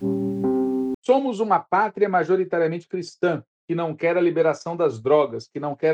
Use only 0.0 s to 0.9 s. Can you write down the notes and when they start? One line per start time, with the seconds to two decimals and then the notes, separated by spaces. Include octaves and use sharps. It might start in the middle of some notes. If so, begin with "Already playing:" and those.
Already playing: A#2 G3 C#4 G4
0.44 C4 G4